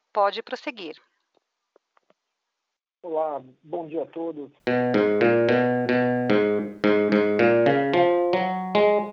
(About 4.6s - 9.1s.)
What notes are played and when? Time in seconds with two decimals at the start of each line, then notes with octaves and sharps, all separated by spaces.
4.67 B2
4.94 G#2
5.21 A#2
5.49 B2
5.89 B2
6.30 G#2
6.84 G#2
7.12 G#2
7.39 A#2
7.66 C#3
7.93 F3
8.33 F#3
8.75 G#3